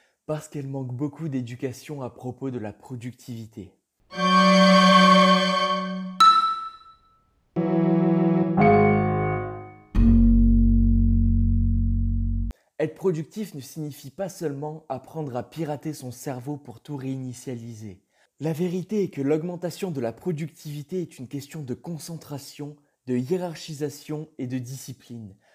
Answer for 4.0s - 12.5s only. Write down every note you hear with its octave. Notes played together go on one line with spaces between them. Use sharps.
F#3 D5 C#6 G6
E6
E3 F#3
G#1 G#3 F5 C#7
F#1 F#2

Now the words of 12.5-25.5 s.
Être productif ne signifie pas seulement apprendre à pirater son cerveau pour tout réinitialiser. La vérité est que l'augmentation de la productivité est une question de concentration, de hiérarchisation et de discipline.